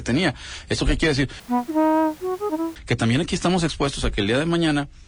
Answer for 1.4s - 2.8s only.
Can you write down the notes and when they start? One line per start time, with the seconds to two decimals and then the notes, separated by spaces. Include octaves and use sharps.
1.49 B3
1.68 E4
1.73 D#4
2.21 F#4
2.40 G#4
2.51 D#4
2.57 E4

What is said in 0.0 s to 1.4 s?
tenía. ¿Eso qué quiere decir?